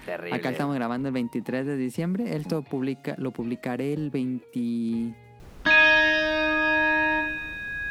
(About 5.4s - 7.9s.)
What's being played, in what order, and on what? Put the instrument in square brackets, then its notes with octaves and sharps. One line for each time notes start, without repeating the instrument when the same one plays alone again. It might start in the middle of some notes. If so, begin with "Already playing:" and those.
[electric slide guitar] D#4 [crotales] G#6 D#7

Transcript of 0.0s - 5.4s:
Terrible. Acá estamos grabando el 23 de diciembre. Esto publica, lo publicaré el 20 el